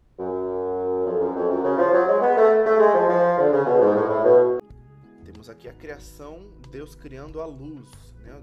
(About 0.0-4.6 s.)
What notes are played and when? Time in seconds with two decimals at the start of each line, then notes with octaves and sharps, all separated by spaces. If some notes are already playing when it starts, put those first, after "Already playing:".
0.19 F#2
1.06 F2
1.20 F#2
1.36 F2
1.49 F#2
1.64 C#3
1.78 F3
1.93 F#3
2.08 G#3
2.21 B3
2.37 A3
2.65 A3
2.79 G#3
2.94 F3
3.09 F3
3.37 D3
3.52 C#3
3.66 B2
3.80 G#2
3.95 A2
4.09 A2
4.24 B2